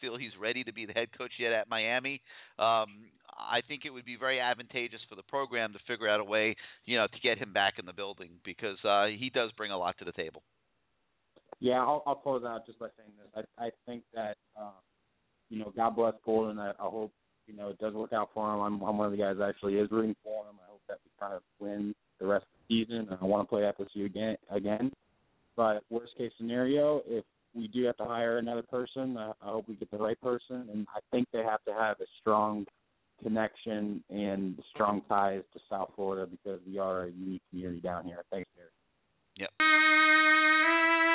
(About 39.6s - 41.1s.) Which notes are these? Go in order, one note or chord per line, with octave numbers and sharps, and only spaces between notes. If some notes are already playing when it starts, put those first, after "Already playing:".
Already playing: D#4
E4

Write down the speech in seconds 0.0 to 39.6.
feel he's ready to be the head coach yet at Miami, um, I think it would be very advantageous for the program to figure out a way, you know, to get him back in the building because uh, he does bring a lot to the table. Yeah, I'll, I'll close out just by saying this. I I think that um, you know, God bless Golden. I, I hope you know it does work out for him. I'm I'm one of the guys that actually is rooting for him. I hope that we kind of win the rest of the season. And I want to play FSU again again. But worst case scenario, if we do have to hire another person, I, hope we get the right person. And I think they have to have a strong connection and strong ties to South Florida because we are a unique community down here. Thanks, Gary. Yep,